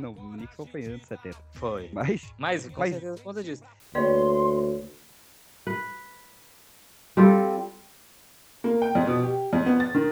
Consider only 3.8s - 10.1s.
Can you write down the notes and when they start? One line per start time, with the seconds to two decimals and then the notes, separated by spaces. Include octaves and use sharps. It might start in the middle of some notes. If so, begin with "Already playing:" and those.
3.95 D2 A#3 B4 C#5 D5 C6
5.67 B4
7.17 G3 C4 F4 A4
8.64 A#3
8.82 G5
8.95 F2
9.07 B2
9.23 G4
9.53 F2
9.66 B3
9.80 A6
9.95 D#3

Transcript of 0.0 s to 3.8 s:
Não, Nixon foi antes de 70. Foi. Mas. Mas com Mas- certeza por conta disso.